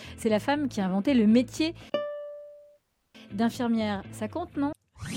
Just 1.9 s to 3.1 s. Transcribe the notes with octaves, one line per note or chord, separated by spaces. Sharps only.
D5